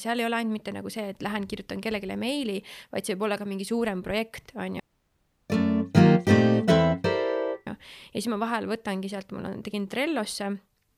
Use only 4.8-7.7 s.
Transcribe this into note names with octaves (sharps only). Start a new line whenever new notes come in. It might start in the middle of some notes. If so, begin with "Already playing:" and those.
F#2 A3 D5
D#3 F#3 A#3 F4 G4
A#2 A3 C4 D#4 G4
E2 C4 E4 A4 E5 F#5
E4 G4 A4 A#4 C5 D5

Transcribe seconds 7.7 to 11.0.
ju. ja siis ma vahel võtangi sealt, mul on, tegin Trellosse